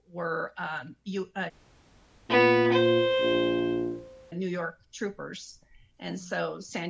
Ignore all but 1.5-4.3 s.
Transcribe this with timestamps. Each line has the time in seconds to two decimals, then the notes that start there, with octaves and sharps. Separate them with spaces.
2.30 A#2 B3
2.73 C5
3.21 A#1